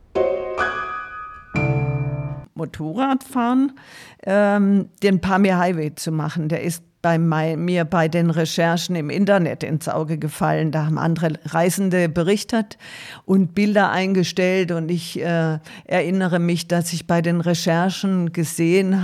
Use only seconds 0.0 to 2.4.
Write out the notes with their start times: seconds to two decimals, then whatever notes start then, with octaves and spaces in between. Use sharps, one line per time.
0.15 F#4 C5 C#5 D#5
0.58 D6 D#6 F#6 G#6
1.54 C2 D3 D7